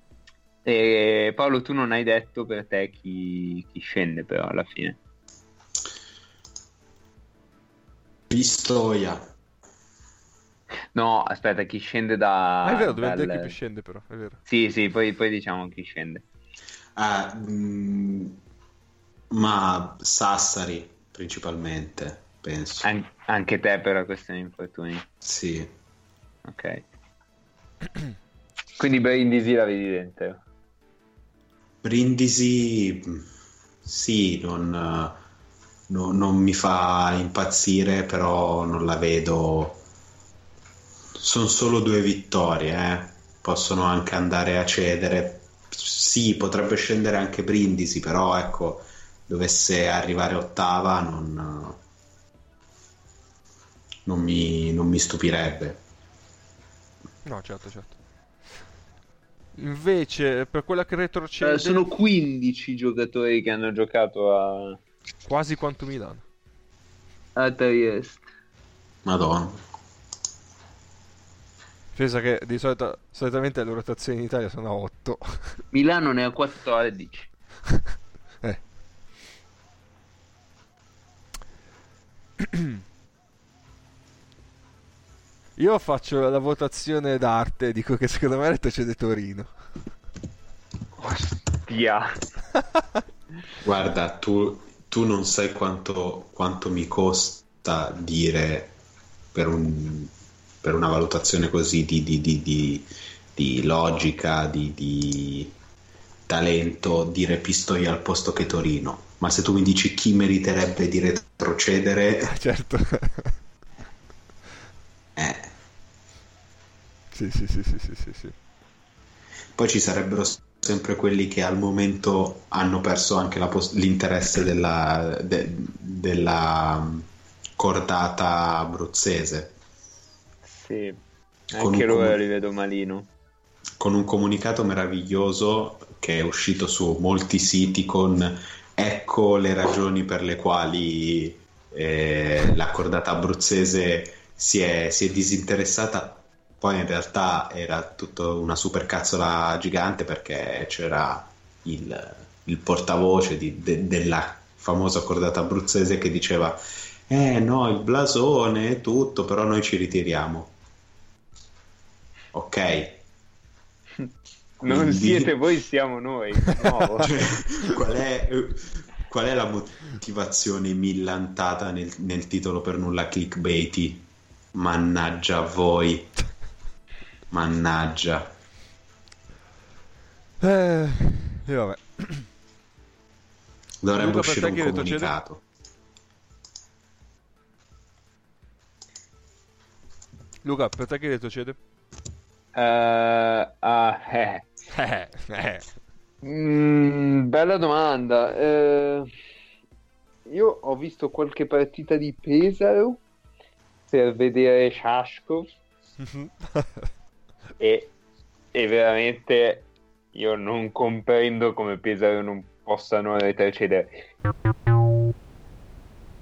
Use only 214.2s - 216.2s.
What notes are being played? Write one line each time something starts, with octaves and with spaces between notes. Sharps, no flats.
G#2
A2
A#2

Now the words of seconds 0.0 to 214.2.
E Paolo, tu non hai detto per te chi, chi scende però alla fine. Pistoia. No, aspetta, chi scende da... Ah, è vero, dobbiamo dal- dire chi scende però, è vero. Sì, sì, poi, poi diciamo chi scende. Ah, mm, ma Sassari principalmente, penso. An- anche te per la questione di infortuni. Sì. Ok. Quindi Brindisi la vedi dentro. Brindisi, mm, sì, non, no- non mi fa impazzire, però non la vedo. Sono solo due vittorie, eh. Possono anche andare a cedere. Sì, potrebbe scendere anche Brindisi, però ecco, dovesse arrivare ottava non, non mi, non mi stupirebbe. No, certo, certo. Invece, per quella che retrocede, Eh, sono 15 giocatori che hanno giocato a, quasi quanto Milano. a Trieste. Madonna. Pensa che di solito, solitamente le rotazioni in Italia sono a 8. Milano ne ha 14. eh. Io faccio la votazione d'arte dico che secondo me retrocede Torino. Ostia. Guarda, tu, tu non sai quanto, quanto mi costa dire per, un- per una valutazione così di, di- di- di- logica, di, di talento, dire Pistoia al posto che Torino. Ma se tu mi dici chi meriterebbe di retrocedere, certo. eh, sì, sì, sì, sì, sì, sì, sì. poi ci sarebbero sempre quelli che al momento hanno perso anche pos- l'interesse della, de- della mm, cordata abruzzese. Sì. Anche loro comu- li vedo malino. con un comunicato meraviglioso che è uscito su molti siti con ecco le ragioni per le quali eh, la cordata abruzzese si è, si è disinteressata poi in realtà era tutto una supercazzola gigante perché c'era il, il portavoce di- de- della famosa cordata abruzzese che diceva eh no il blasone e tutto però noi ci ritiriamo ok Non Quindi- siete voi, siamo noi. No. Cioè, qual, è, qual è la motivazione millantata nel, nel titolo per nulla clickbaity? Mannaggia a voi. Mannaggia. Eh, e vabbè. Dovrebbe uscire te un comunicato. Luca, per te che retrocede? Eh. Eh, eh. Mm, bella domanda. Eh, io ho visto qualche partita di Pesaro per vedere Shashkov e, e veramente io non comprendo come Pesaro non possano retrocedere.